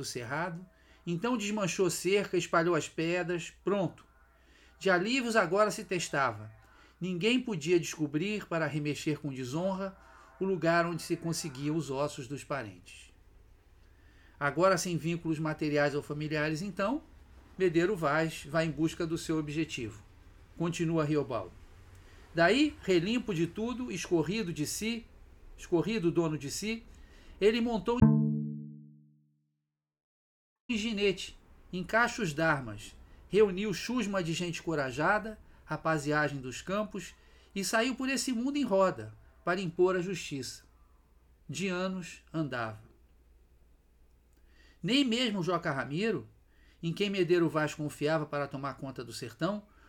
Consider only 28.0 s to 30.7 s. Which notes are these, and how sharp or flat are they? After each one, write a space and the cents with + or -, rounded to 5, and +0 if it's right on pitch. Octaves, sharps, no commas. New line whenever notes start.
D3 +30 A3 +0